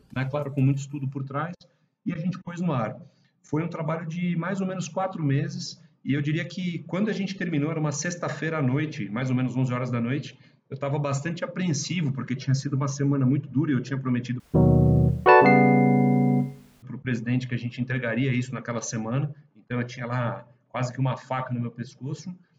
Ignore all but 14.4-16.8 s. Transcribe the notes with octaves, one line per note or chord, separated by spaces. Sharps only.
D#2 B2 D#3 F#3
F#4 A4 B4 D5 A5 B5
C#3 G3 B3 C7